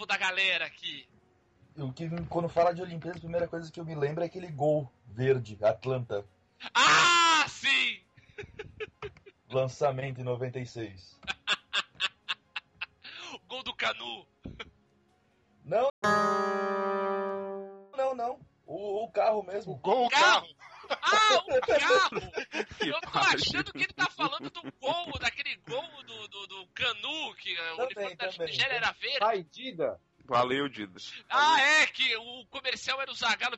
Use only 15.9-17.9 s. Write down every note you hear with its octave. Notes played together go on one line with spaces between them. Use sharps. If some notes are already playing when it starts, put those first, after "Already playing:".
G3 G#3